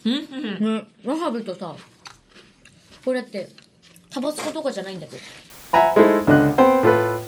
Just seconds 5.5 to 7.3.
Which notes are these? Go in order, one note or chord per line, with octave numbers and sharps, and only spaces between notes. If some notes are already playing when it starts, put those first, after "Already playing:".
E5 F#5 G#5 A#5 B5
G#3 A3 D#4 E4 A4 C5
C#2 D3 D4 D#5 F#6
B3 C4 C5 G5
A2 F4 A4 B4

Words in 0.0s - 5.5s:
うんうんね。わさびとさ、これって、タバスコとかじゃないんだけど。